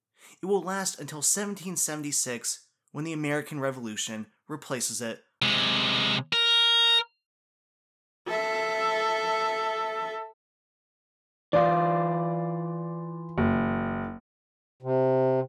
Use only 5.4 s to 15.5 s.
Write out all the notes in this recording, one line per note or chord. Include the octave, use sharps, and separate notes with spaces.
C3 G#3
A#4
A4 E5
E3 F4 D5
F#1
C3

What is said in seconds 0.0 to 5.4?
It will last until 1776 when the American Revolution replaces it